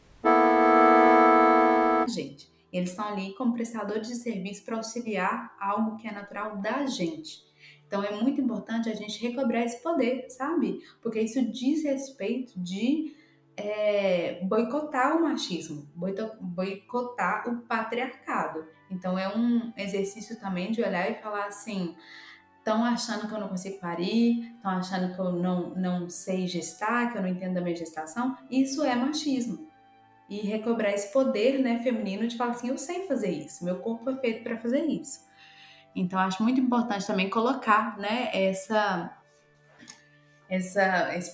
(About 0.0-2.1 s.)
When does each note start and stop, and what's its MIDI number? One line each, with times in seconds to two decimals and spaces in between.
0.25 2.03 58
0.25 2.03 59
0.25 2.03 64
0.25 2.03 69